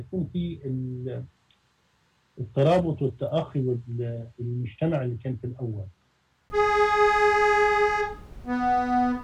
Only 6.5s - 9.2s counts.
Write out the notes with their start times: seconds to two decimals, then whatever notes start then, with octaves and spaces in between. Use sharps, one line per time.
6.51 G#4
8.47 B3